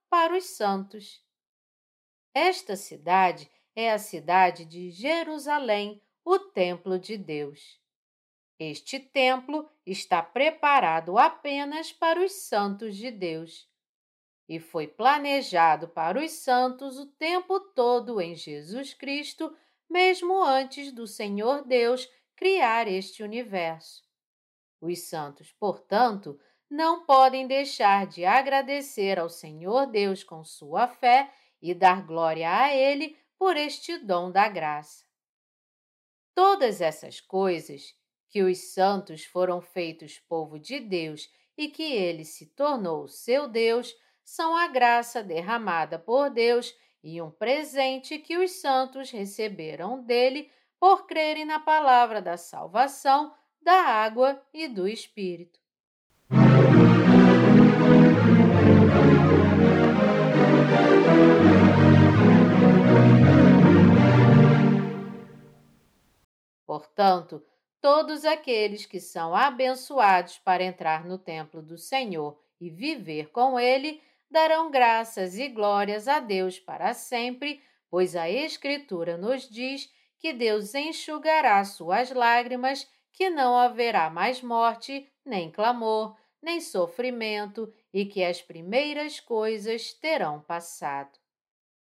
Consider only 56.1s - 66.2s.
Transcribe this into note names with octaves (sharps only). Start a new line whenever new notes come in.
C3 D#3 F#3 A3 C4
A#2 F3 A#3 D#4
B2 F#3 B3 E4 G4
D#3 G#3 B3
E3 G#3 B3 D#4
A2 F3 A#3
G2 D3 F3 A3
F2 D3 F3 G#3 C#4
F#2 D#3 G#3
D#3 F#3 A#3
D#3 G#3 C4
D3 G3 B3 D#4
F3 A#3 D4 G4
E3 G#3 B3 E4
G2 D3 F#3 A#3 D#4
G2 D3 G3 A#3 D#4
A2 F3 G#3 B3
D#3 F#3 B3
B2 F#3 A#3 D#4
F#2 C#3 F#3 B3 D#4
G2 D3 F3 A#3
B2 G3 A#3 D4
D3 G3 A#3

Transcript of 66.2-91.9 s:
Portanto, todos aqueles que são abençoados para entrar no templo do Senhor e viver com ele darão graças e glórias a Deus para sempre, pois a Escritura nos diz que Deus enxugará suas lágrimas que não haverá mais morte, nem clamor, nem sofrimento, e que as primeiras coisas terão passado.